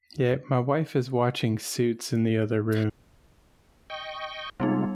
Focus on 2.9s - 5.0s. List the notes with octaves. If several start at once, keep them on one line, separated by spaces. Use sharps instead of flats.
D#5 G5 C#6
C3 G3 G#3 B3 D#4 F4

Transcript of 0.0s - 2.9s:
Yeah, my wife is watching Suits in the other room.